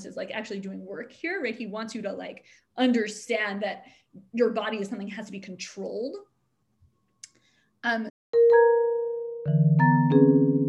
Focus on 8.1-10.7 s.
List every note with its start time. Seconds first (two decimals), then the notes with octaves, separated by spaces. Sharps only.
8.33 A#4
8.50 A#4 B4 A#5 G#6
9.46 D3 E3
9.79 B3 A#5 A6
10.10 C4 C#4 G#4 B4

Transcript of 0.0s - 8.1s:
is like actually doing work here, right? He wants you to like understand that your body is something that has to be controlled, um,